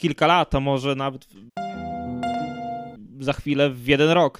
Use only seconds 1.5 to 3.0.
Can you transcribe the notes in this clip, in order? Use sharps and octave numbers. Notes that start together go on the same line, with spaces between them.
G3 F5
E2
E2
B2
A#3 F5
F5
D3